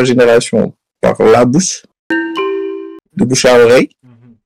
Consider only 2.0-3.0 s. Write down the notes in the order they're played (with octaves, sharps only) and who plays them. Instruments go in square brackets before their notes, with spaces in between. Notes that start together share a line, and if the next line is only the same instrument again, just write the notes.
[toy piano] E4 [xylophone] G6 F7
[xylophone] G4 C6 F#7